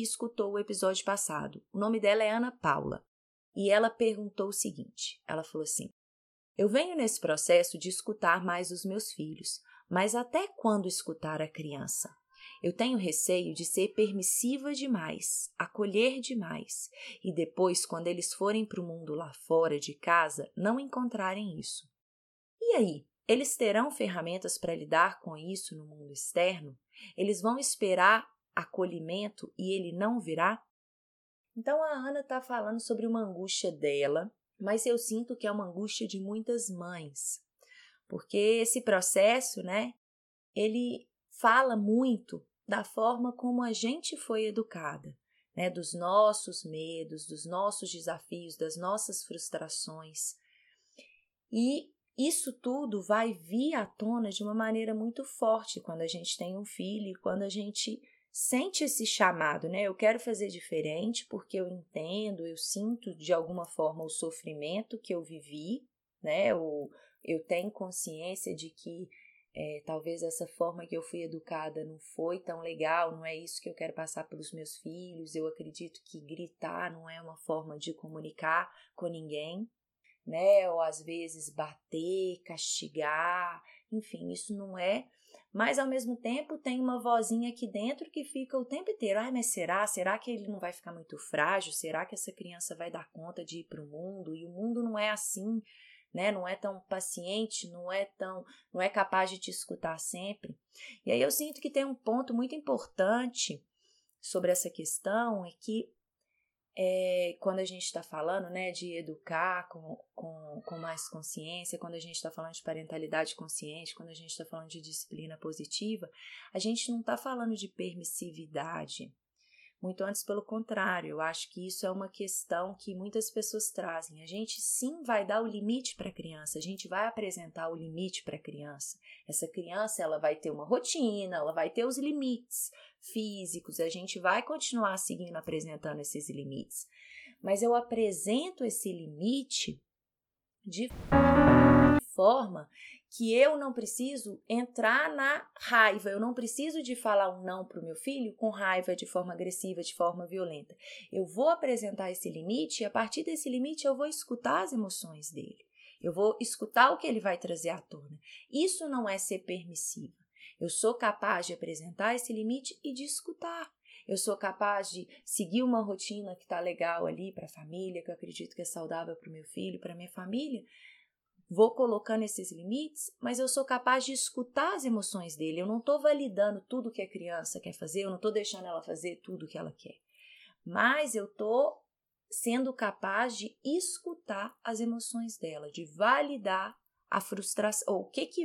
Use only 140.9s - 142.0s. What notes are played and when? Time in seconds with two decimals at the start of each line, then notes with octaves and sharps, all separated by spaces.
141.12 E2 C#4
141.35 D4
141.47 B2
141.59 C#4
141.82 D4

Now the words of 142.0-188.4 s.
forma que eu não preciso entrar na raiva, eu não preciso de falar um não para o meu filho com raiva, de forma agressiva, de forma violenta. Eu vou apresentar esse limite e a partir desse limite eu vou escutar as emoções dele. Eu vou escutar o que ele vai trazer à tona. Isso não é ser permissiva. Eu sou capaz de apresentar esse limite e de escutar. Eu sou capaz de seguir uma rotina que está legal ali para a família, que eu acredito que é saudável para o meu filho, para minha família. Vou colocando esses limites, mas eu sou capaz de escutar as emoções dele. Eu não estou validando tudo que a criança quer fazer, eu não estou deixando ela fazer tudo que ela quer. Mas eu estou sendo capaz de escutar as emoções dela, de validar a frustração, ou o que que